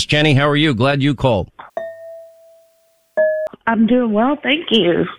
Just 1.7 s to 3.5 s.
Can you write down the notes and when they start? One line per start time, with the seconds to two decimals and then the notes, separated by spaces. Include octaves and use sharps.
1.77 E5
3.17 D#5